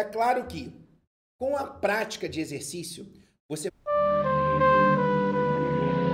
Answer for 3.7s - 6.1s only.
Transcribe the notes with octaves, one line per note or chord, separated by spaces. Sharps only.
D#2 D3 G3 D5
C5
C5
B4
D#2 D3 F3 G#3 C4 B4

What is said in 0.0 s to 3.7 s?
claro que com a prática de exercício, você